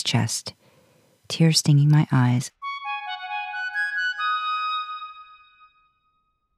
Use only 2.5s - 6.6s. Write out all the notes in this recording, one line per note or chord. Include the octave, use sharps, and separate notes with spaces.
C#6
G#5
F#5
F#5
G#5
F#6
G#6
F#6
D#6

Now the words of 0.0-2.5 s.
chest, tears stinging my eyes